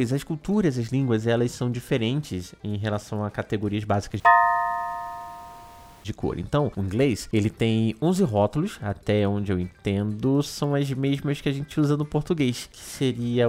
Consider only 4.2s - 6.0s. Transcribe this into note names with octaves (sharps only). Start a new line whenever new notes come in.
F5 A#5 C6 D#6 A6 A#6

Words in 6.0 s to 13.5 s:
de cor. Então, o inglês, ele tem 11 rótulos, até onde eu entendo, são as mesmas que a gente usa no português, que seria